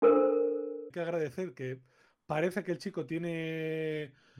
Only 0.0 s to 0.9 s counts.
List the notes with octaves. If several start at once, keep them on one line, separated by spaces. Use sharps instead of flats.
D4 A4 A#4 C5